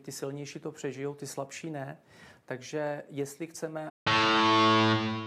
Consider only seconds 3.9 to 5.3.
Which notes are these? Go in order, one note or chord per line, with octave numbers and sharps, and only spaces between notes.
A2